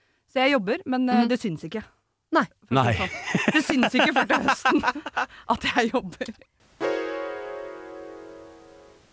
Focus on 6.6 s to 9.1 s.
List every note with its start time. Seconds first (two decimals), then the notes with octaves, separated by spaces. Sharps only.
6.81 E4 F#4 G#4 A#4 C5 C#5